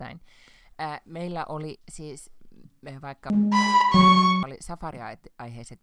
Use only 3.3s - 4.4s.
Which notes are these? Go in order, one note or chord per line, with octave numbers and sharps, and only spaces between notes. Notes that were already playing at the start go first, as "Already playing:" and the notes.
Already playing: G#3
B5
F#3 C#6